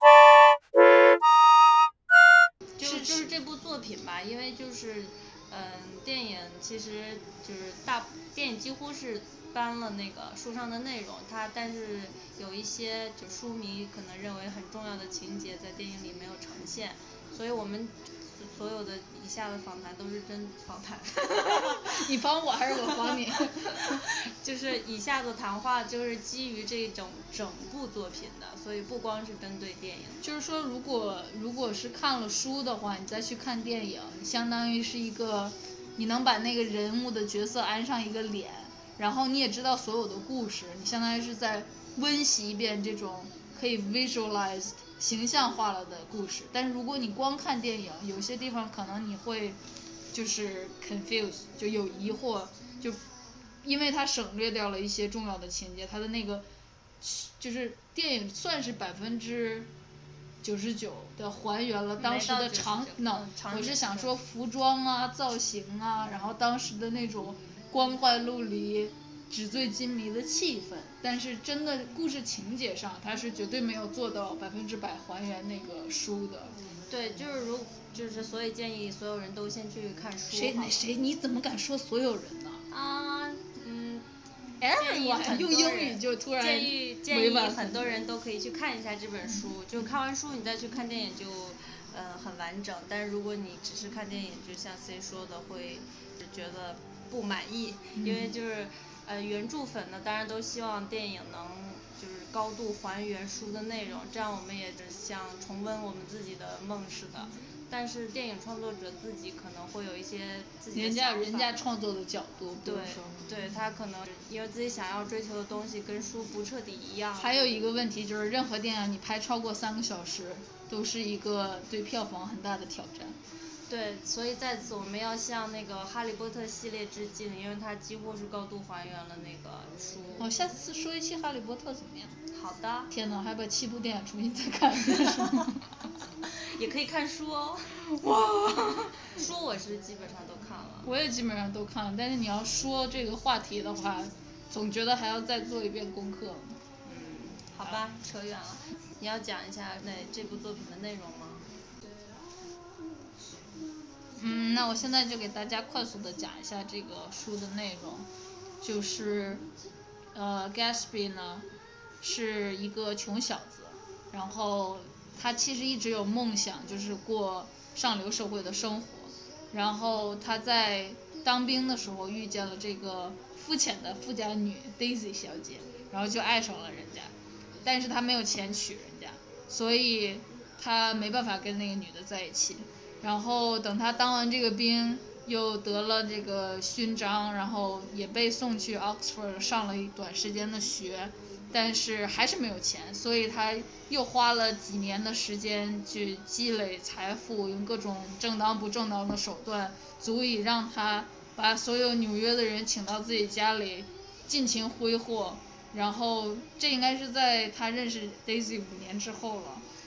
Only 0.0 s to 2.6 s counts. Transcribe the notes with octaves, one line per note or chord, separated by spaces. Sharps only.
D5 A5 B5 C#6
F4 A4 B4 C#5
A#5 D#6
F5 F6 F#6